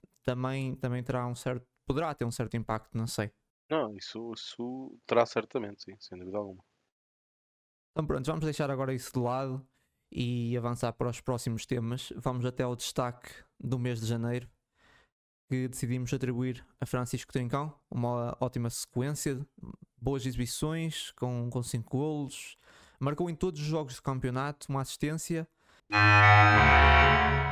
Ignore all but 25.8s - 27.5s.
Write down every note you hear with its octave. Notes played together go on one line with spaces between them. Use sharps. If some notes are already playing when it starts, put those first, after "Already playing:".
G#2 G#5
F#5
D2 C#3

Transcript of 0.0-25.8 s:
também, também terá um certo poderá ter um certo impacto, não sei. Não, isso, isso terá certamente, sim, sem dúvida alguma. Então pronto, vamos deixar agora isso de lado e avançar para os próximos temas. Vamos até ao destaque do mês de janeiro, que decidimos atribuir a Francisco Trincão. Uma ótima sequência, boas exibições, com 5 cinco golos, marcou em todos os jogos do campeonato, uma assistência,